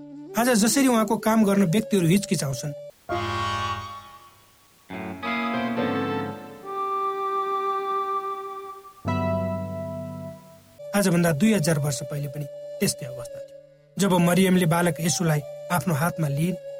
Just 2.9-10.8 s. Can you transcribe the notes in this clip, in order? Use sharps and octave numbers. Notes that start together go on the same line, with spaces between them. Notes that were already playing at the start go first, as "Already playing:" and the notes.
F1 G#2 G3 G#3 F4 D#5 F5 C#6
F#2 A2
A#3 C#4 E4 F5 D#6
B2 C5 D7
G#2 D3 F3 C4 C#4 A4 B4
G4 D6
G2 D3 F#3 B3 E5 B5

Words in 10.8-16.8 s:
आजभन्दा दुई हजार वर्ष पहिले पनि त्यस्तै अवस्था थियो। जब मरियमले बालक यसुलाई आफ्नो हातमा लिइन्